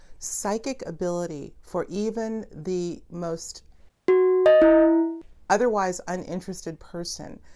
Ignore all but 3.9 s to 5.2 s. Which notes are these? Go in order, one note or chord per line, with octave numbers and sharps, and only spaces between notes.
F#4
D#5
E4